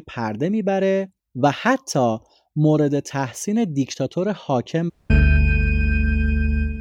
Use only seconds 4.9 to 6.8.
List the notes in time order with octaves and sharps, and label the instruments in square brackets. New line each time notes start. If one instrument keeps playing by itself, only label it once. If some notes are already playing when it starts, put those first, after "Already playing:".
[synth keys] G1 D2 A3 G6 D#7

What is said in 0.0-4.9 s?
پرده می‌بره و حتی مورد تحسین دیکتاتور حاکم